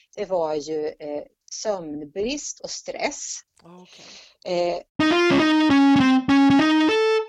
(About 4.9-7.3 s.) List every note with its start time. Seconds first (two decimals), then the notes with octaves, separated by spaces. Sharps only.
5.00 D#4
5.11 F4
5.31 C#4
5.40 D#4
5.70 C#4
5.96 C#4
6.00 C4
6.29 C#4
6.50 C#4
6.59 D#4
6.89 A4